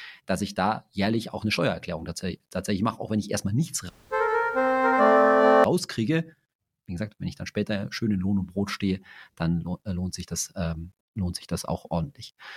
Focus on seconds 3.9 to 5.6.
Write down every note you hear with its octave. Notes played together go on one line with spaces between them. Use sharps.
A4 C5
A#4
A4
A#4
C4 C5
A#4
C5
A3 D5
C4